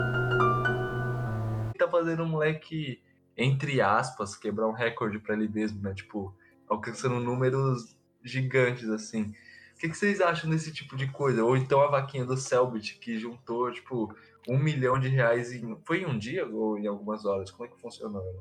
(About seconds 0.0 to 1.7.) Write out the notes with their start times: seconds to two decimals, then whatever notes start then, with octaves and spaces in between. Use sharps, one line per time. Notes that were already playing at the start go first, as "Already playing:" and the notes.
Already playing: B2 F6 F#6
0.14 F6
0.31 F6
0.40 D6
0.65 F#6
0.89 B2
1.26 A2